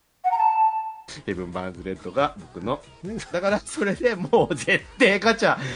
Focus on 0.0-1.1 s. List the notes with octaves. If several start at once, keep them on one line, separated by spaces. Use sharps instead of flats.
F#5
A#5
A5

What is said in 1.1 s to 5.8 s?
ヘブン・バーンズ・レッドが僕の。ねだからそれでもう絶対ガチャ